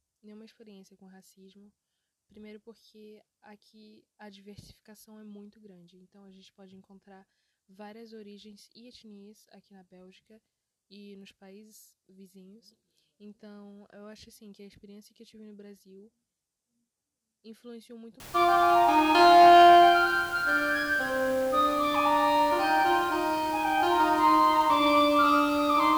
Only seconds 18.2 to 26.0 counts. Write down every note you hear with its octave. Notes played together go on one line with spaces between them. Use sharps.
F4 D6
G5
G#5
A#5
D#4 G#5
F4
G5
G5
G5
G5
F6
G6
F6
D4 G6
G6
G#6
G6
C4
D4 D#6
D6
G#5
A#5
F4
D#4 G5
D#4
F4
D#4
G#5
D#4 G5
F4
A#5
D#4
D#4 C6
A#5
D#4 C6
D4 D6
F6
D4 D#6
D#6
D6
D#4 C6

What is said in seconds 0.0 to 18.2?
nenhuma experiência com racismo. Primeiro, porque aqui a diversificação é muito grande, então a gente pode encontrar várias origens e etnias aqui na Bélgica e nos países vizinhos. Então, eu acho assim que a experiência que eu tive no Brasil influenciou muito